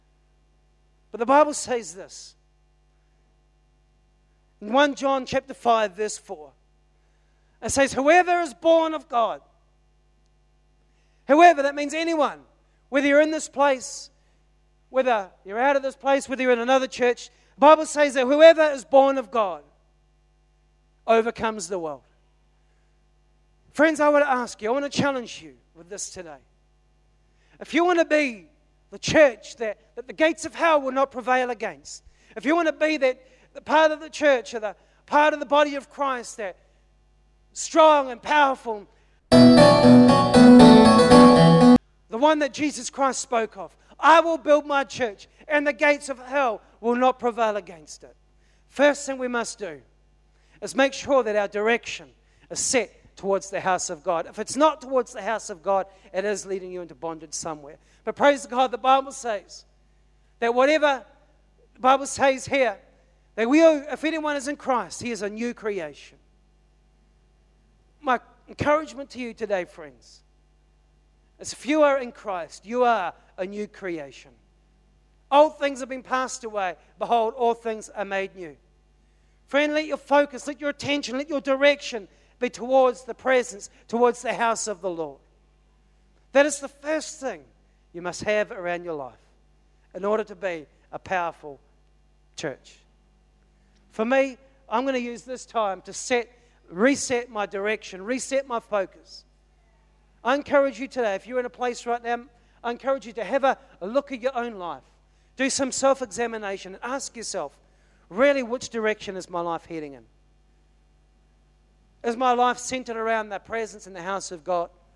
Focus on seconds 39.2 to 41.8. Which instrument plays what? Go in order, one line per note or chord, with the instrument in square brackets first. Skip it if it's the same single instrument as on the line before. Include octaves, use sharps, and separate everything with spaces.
[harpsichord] B2 E4 E5
F#3 C#4 D4 D5
B2
F#3 C#4
A2 B3 B4
F#3 A3 B3 D4 A4
A2 C#5
B4
F#3 B3 C#4 D4 C#5
E3
B3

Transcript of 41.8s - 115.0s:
the one that Jesus Christ spoke of, I will build my church, and the gates of hell will not prevail against it. First thing we must do is make sure that our direction is set towards the house of God. If it's not towards the house of God, it is leading you into bondage somewhere. But praise God, the Bible says that whatever the Bible says here, that we, if anyone is in Christ, he is a new creation. My encouragement to you today, friends, is if you are in Christ, you are a new creation. Old things have been passed away. Behold, all things are made new. Friend, let your focus, let your attention, let your direction be towards the presence, towards the house of the Lord. That is the first thing you must have around your life in order to be a powerful church. For me, I'm going to use this time to set, reset my direction, reset my focus. I encourage you today, if you're in a place right now, I encourage you to have a, a look at your own life. Do some self examination and ask yourself, really, which direction is my life heading in? Is my life centered around the presence in the house of God?